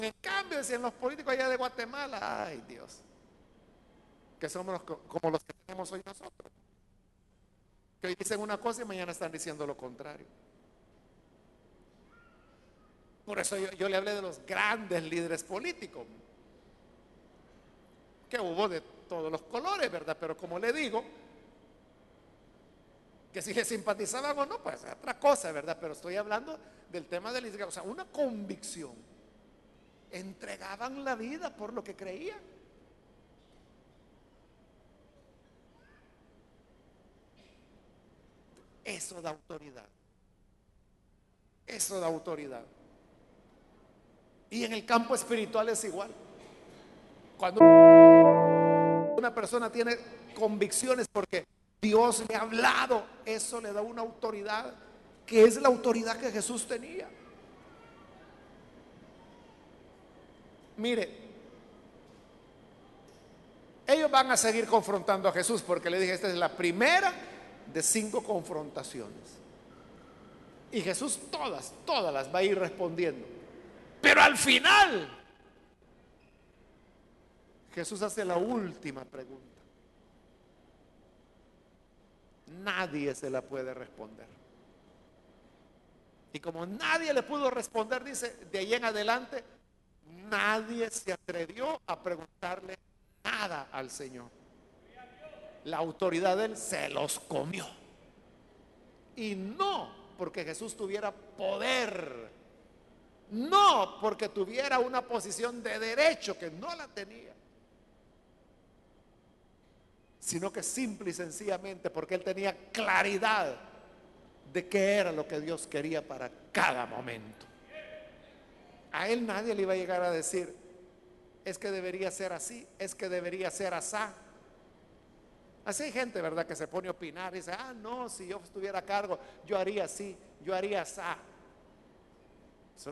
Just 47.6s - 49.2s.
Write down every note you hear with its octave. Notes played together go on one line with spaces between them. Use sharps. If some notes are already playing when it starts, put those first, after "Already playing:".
Already playing: A2 E3 E4
D4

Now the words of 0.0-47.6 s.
En cambio, decían los políticos allá de Guatemala, ay Dios, que somos como los que tenemos hoy nosotros. Que hoy dicen una cosa y mañana están diciendo lo contrario. Por eso yo, le hablé de los grandes líderes políticos, que hubo de todos los colores, ¿verdad? Pero como le digo, que si le simpatizaban o no, pues es otra cosa, ¿verdad? Pero estoy hablando del tema de la iglesia, o sea, una convicción. Entregaban la vida por lo que creían. Eso da autoridad. Eso da autoridad. Y en el campo espiritual es igual. Cuando